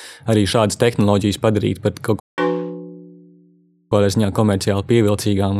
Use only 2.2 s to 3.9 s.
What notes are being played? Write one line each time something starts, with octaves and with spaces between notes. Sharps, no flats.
F3 D4 F#4 B4 G#5 C6